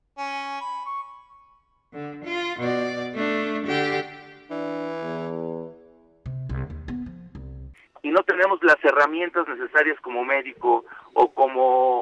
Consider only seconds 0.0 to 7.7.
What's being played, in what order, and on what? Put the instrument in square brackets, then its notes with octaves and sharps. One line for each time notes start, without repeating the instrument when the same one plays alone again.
[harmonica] C#4
B5
C#6
[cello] D3
F4
B2 D5
A3 D4
D3 G4
[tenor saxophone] E3 [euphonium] D4
[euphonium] E2
[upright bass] C3
C2
D#2
B3
F3
C2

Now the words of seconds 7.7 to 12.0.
y no tenemos las herramientas necesarias como médico o como